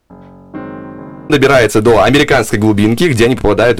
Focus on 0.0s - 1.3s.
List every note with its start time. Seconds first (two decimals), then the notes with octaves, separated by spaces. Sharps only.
0.10 F#1
0.54 F#2 D#3 G#3 C4
0.98 F#1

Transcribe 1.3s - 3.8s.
добирается до американской глубинки, где они попадают